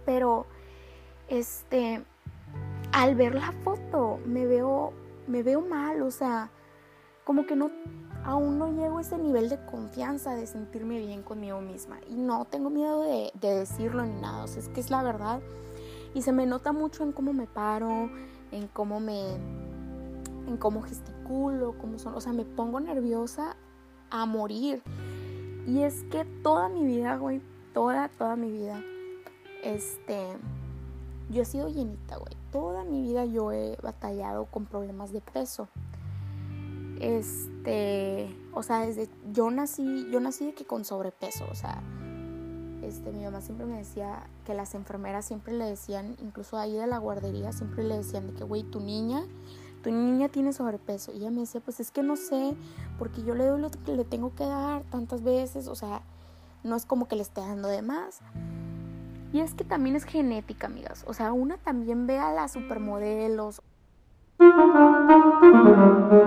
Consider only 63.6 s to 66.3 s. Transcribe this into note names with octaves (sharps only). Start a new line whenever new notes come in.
F4
D#4
D4
D#4
F4
A#3
G#3
G3
G#3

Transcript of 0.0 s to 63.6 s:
pero este, al ver la foto me veo, me veo mal, o sea, como que no, aún no llego a ese nivel de confianza de sentirme bien conmigo misma. Y no tengo miedo de, decirlo ni nada, o sea, es que es la verdad. Y se me nota mucho en cómo me paro, en cómo me, en cómo gesticulo, cómo son, o sea, me pongo nerviosa a morir. Y es que toda mi vida, güey, toda, toda mi vida, este, yo he sido llenita, güey. Toda mi vida yo he batallado con problemas de peso. Este, o sea, desde yo nací, yo nací de que con sobrepeso, o sea, este, mi mamá siempre me decía que las enfermeras siempre le decían, incluso ahí de la guardería, siempre le decían de que, güey, tu niña, tu niña tiene sobrepeso. Y ella me decía, pues es que no sé, porque yo le doy lo que le tengo que dar tantas veces, o sea, no es como que le esté dando de más. Y es que también es genética, amigas. O sea, una también ve a las supermodelos